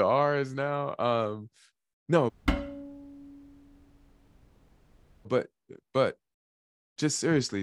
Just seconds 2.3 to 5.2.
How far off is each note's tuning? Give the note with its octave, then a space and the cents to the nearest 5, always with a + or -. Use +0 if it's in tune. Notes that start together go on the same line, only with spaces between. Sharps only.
C#4 +30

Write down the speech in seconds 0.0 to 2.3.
R's now. Um, no,